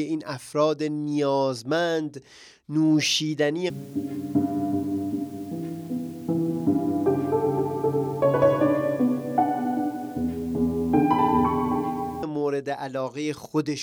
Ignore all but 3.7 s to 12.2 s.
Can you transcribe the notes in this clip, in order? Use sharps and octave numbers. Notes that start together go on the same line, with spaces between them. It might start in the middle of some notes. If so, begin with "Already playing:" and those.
Already playing: C#3 G3
G2
G2
G2
G2
E3
B3
E3
G2
C#3 G4
A4
C#3
G4
C#3 A4
C#3 C#5
B4
C#5
D4 D5
B3
D4 F#5
D4
E2
E2
D3 G5
B5
A5
E2
C#6
D4 G5